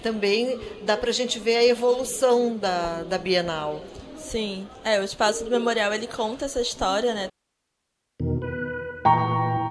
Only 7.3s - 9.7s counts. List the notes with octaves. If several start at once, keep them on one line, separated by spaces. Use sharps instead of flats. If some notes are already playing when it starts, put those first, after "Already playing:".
E2 B2 D#3
B4
A#2 E3 G5 A#5 C#6